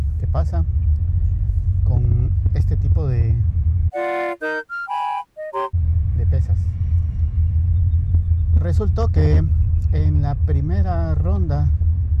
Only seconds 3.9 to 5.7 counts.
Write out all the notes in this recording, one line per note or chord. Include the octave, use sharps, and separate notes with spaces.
F4 D5 F#5
D#4 A#4 G6
F6
G5 G#5 B5
D#5
G4 C#5 A#5 C6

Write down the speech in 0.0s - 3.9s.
qué pasa con este tipo de